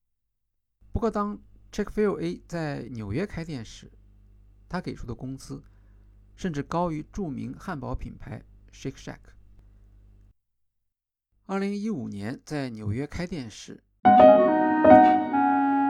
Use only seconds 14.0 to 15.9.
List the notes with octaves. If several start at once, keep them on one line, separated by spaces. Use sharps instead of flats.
G#3 F#5
B3 D#5
C#4
F#4
D#4
D#5
F#5
C#4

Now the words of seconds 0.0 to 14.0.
不过，当 Chick-fil-A 在纽约开店时，他给出的工资。甚至高于著名汉堡品牌 Shake Shack。二零一五年在纽约开店时，